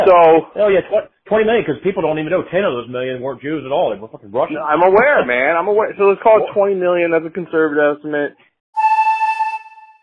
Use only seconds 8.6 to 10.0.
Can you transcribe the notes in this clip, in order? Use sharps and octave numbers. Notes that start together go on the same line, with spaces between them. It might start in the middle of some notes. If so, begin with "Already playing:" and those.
A5